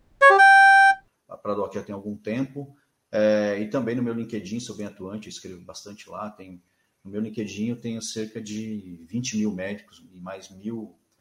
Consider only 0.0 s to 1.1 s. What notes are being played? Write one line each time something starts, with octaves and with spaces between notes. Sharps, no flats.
C#5
G4
G5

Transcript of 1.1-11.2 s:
para a Doc já tem algum tempo, é, e também no meu LinkedIn sou bem atuante, escrevo bastante lá, tem no meu LinkedIn eu tenho cerca de 20 mil médicos e mais mil